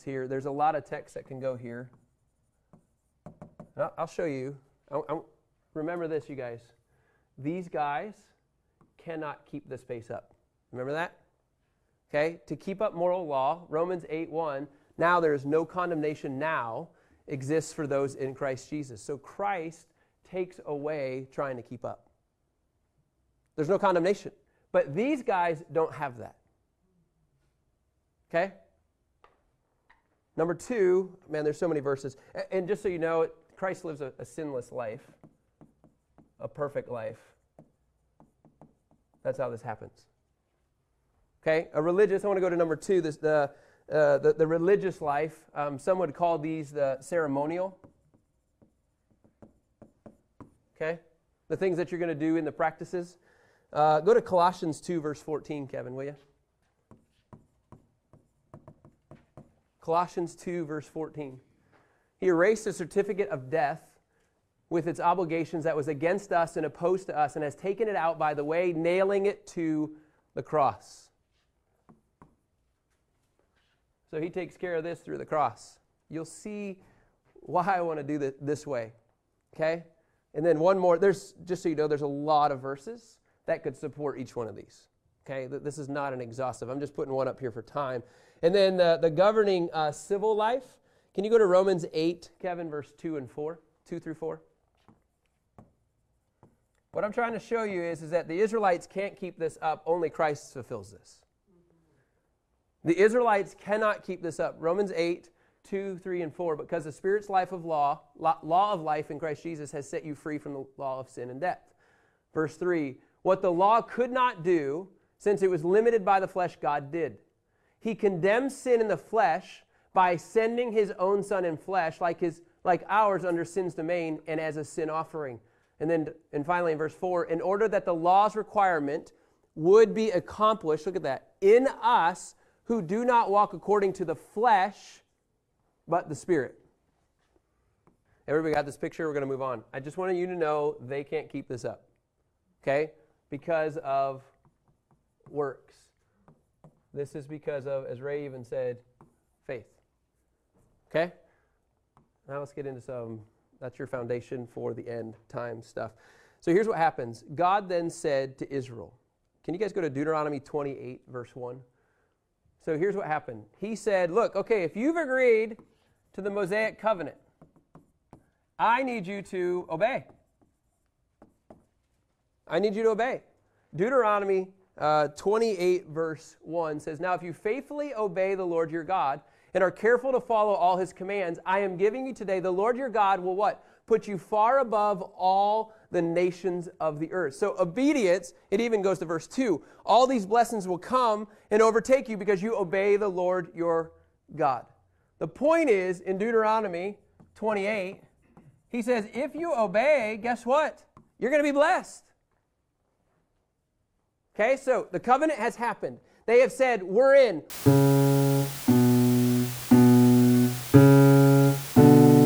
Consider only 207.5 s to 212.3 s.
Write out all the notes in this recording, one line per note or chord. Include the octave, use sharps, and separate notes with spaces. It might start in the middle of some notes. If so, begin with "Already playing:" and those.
C#3
B2
B2
C#3
B2 D3